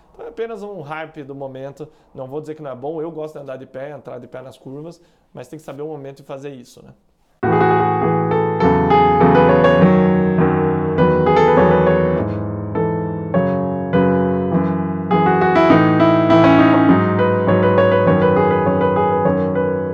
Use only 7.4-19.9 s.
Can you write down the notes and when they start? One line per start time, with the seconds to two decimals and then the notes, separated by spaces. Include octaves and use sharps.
7.43 A2 E3 F#4
7.52 G#4
7.61 F#4
7.70 G#4
7.80 F#4
8.01 A2 E3 G#4
8.31 A4
8.60 E2 C#3 F#3 A4
8.90 G#4
9.20 E2 C#3 F#3 A4
9.35 B4
9.49 C#5
9.64 C#5
9.79 F#2 D#3 F#3
10.38 F#2 D#3 F#3
10.98 E2 D#3 F#3 B4
11.26 G#4
11.36 A4
11.47 B4
11.57 E2 D#3 F#3 C#5
11.71 B4
11.87 C#5
12.16 G#2 E3
12.75 G#2 E3 A4
13.34 F#2 C#3 F#3 C#5
13.93 F#2 C#3 F#3 B4
14.52 F#2 E3
15.11 F#2 E3 G#4
15.26 F#4
15.41 F#4
15.55 E4
15.70 A2 E3 D#4
16.00 E4
16.29 A2 E3 E4
16.44 C#4
16.59 D#4
16.74 C#4
16.89 G#2 F#3 D#4
17.19 B4
17.47 G#2 F#3 C#5
17.63 B4
17.78 C#5
17.92 B4
18.06 F#2 D#3 F#3 C#5
18.22 B4
18.36 G#4
18.51 B4
18.66 F#2 D#3 F#3 C#5
18.81 B4
18.96 G#4
19.11 B4
19.25 F#2 D#3 F#3 C#5
19.55 B4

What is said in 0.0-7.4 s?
Então é apenas um hype do momento. Não vou dizer que não é bom, eu gosto de andar de pé, entrar de pé nas curvas, mas tem que saber o momento de fazer isso, né?